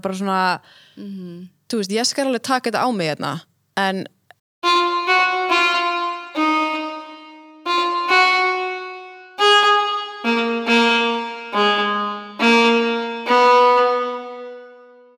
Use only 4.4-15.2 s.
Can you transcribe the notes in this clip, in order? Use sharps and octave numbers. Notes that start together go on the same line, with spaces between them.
F4
F#4
F4
D#4
F4
F#4
G#4
A#3
A#3
G#3
A#3
B3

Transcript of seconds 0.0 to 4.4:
bara svona þú veist, ég skal alveg taka þetta á mig hérna, en